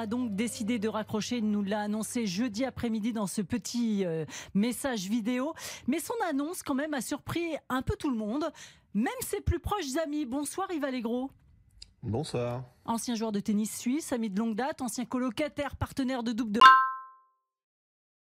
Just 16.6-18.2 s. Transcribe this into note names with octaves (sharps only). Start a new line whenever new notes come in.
C6 E6 G6